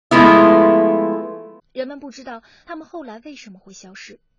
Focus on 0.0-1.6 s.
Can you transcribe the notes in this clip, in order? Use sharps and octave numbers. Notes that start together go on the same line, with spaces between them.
F3 G#3 A3 B3 E4